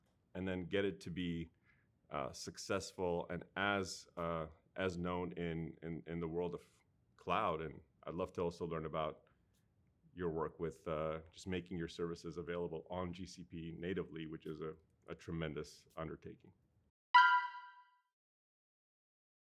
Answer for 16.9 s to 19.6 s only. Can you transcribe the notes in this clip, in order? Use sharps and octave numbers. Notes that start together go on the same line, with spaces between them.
B5 F6 G6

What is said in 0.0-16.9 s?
and then get it to be uh, successful and as, uh, as known in, in, in the world of cloud? And I'd love to also learn about your work with uh, just making your services available on GCP natively, which is a, a tremendous undertaking.